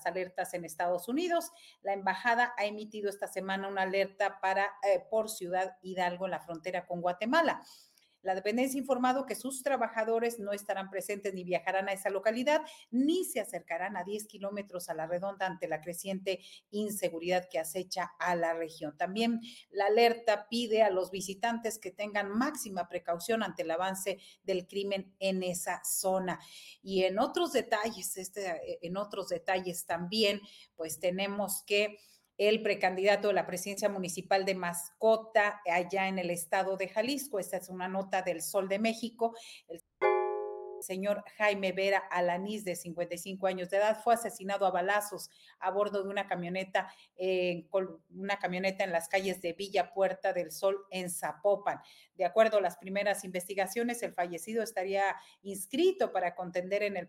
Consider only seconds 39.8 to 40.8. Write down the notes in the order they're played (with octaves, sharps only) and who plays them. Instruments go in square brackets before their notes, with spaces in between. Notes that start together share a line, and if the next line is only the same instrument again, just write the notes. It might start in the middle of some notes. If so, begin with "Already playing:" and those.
[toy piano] F#4 G#4 C5 D#5 G#5